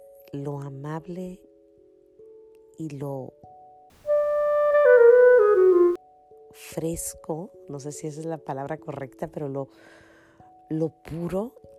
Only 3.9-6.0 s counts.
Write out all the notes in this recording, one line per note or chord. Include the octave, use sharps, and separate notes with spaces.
D5
D5
B4
A#4
B4
G#4
F#4
F4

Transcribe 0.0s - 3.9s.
lo amable y lo